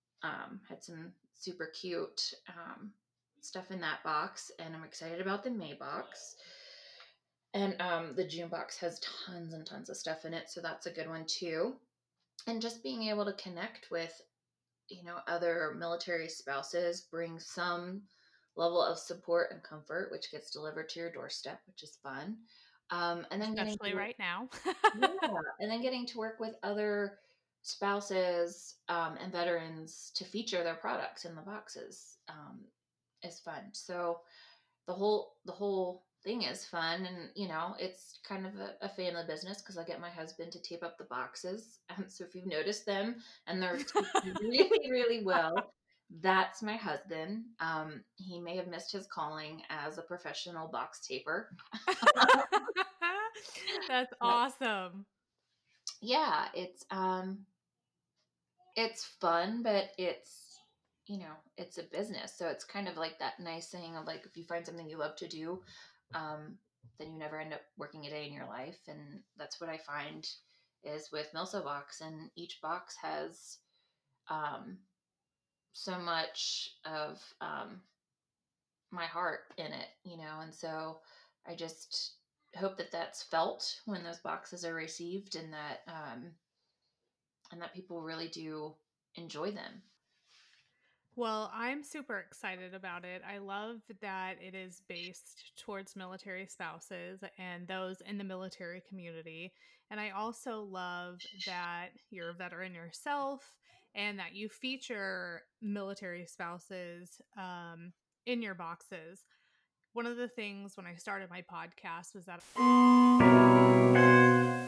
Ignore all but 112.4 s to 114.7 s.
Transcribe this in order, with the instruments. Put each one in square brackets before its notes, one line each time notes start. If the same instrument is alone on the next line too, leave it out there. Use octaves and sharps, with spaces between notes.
[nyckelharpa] B3 C6
[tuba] B2 [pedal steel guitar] G3 E4 A#4 [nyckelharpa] C4 C#5
[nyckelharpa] C5 [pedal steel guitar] F5 F#5 G#5